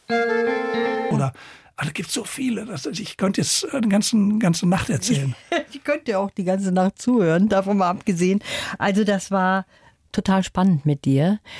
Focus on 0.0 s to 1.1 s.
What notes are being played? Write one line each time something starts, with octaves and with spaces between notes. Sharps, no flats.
A#3 F5
A4
C4 A4
A#3
C4